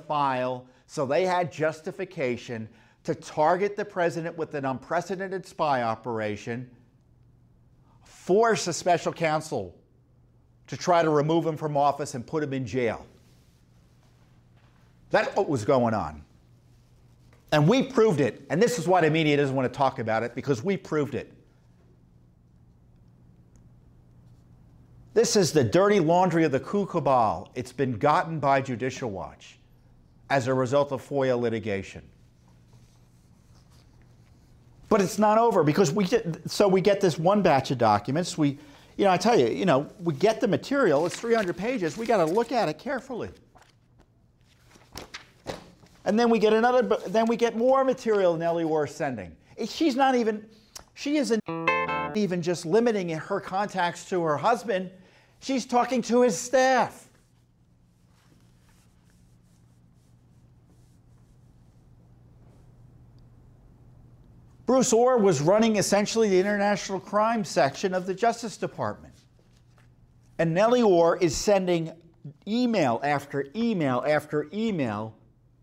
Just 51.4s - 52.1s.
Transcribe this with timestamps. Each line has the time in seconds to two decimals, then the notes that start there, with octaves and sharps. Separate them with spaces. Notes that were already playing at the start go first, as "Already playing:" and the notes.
51.48 E3
51.68 E2 A4 C5
51.87 D3 A4 C5